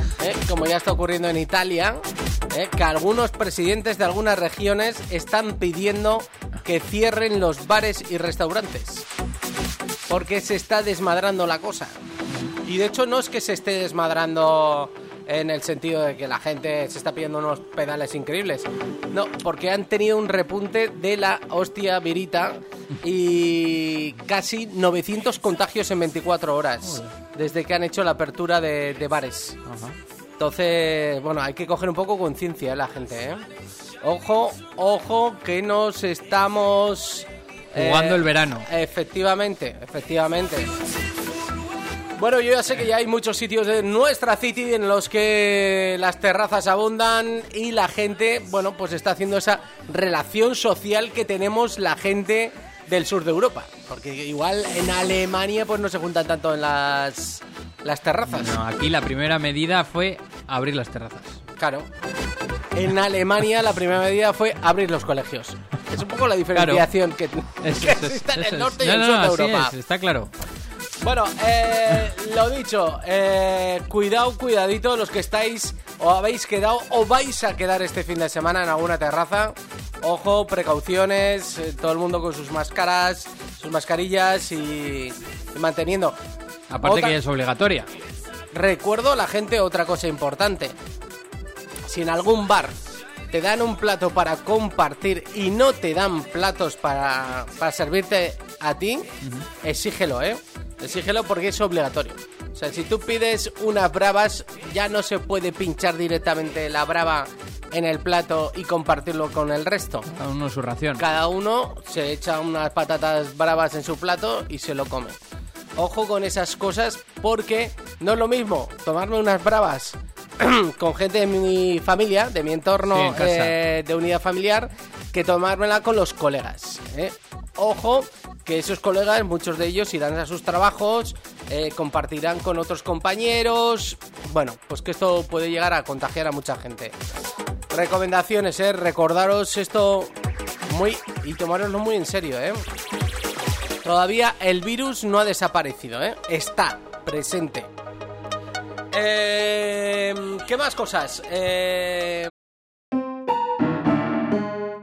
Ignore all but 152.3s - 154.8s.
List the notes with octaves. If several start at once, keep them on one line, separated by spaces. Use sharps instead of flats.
C4
B4 A5 A#5
B1 G2 D#3 E3
D2 A#2 D#3 D4 E5
G#3